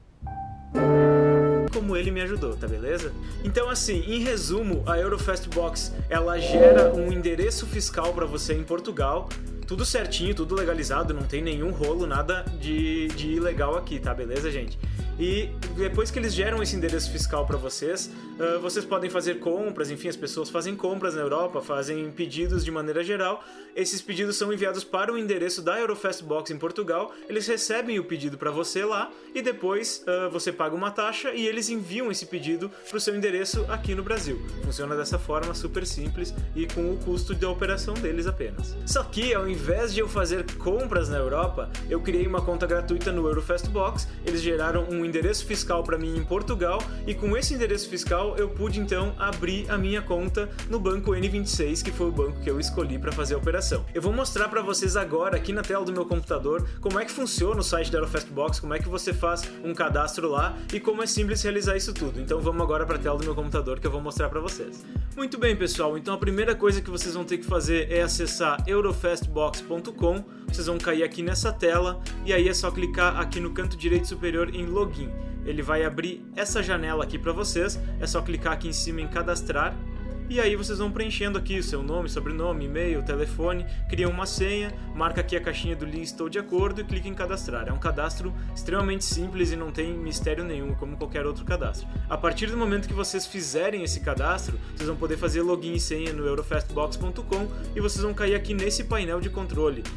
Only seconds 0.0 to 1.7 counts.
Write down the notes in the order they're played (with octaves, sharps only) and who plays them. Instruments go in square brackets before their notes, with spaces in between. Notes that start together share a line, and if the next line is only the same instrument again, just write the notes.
[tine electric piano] C#2 G#2 G5
[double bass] D3 [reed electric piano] C4 G4 D#5 [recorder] A4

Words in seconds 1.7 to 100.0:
como ele me ajudou, tá beleza? Então assim, em resumo, a Eurofast Box, ela gera um endereço fiscal para você em Portugal tudo certinho, tudo legalizado, não tem nenhum rolo, nada de, de ilegal aqui, tá? Beleza, gente? E depois que eles geram esse endereço fiscal para vocês, uh, vocês podem fazer compras, enfim, as pessoas fazem compras na Europa, fazem pedidos de maneira geral. Esses pedidos são enviados para o endereço da Eurofast Box em Portugal, eles recebem o pedido para você lá e depois uh, você paga uma taxa e eles enviam esse pedido para o seu endereço aqui no Brasil. Funciona dessa forma, super simples e com o custo da operação deles apenas. Só que ao invés de eu fazer compras na Europa, eu criei uma conta gratuita no Eurofast Box, eles geraram um endereço fiscal para mim em Portugal e com esse endereço fiscal eu pude então abrir a minha conta no banco N26, que foi o banco que eu escolhi para fazer a operação. Eu vou mostrar para vocês agora aqui na tela do meu computador como é que funciona o site da Eurofast Box, como é que você faz um cadastro lá e como é simples realizar isso tudo. Então vamos agora para a tela do meu computador que eu vou mostrar para vocês. Muito bem, pessoal. Então a primeira coisa que vocês vão ter que fazer é acessar eurofastbox.com. Vocês vão cair aqui nessa tela e aí é só clicar aqui no canto direito superior em login login. Ele vai abrir essa janela aqui para vocês, é só clicar aqui em cima em cadastrar e aí vocês vão preenchendo aqui o seu nome, sobrenome, e-mail, telefone, criam uma senha, marca aqui a caixinha do link estou de acordo e clica em cadastrar. É um cadastro extremamente simples e não tem mistério nenhum, como qualquer outro cadastro. A partir do momento que vocês fizerem esse cadastro, vocês vão poder fazer login e senha no eurofastbox.com e vocês vão cair aqui nesse painel de controle.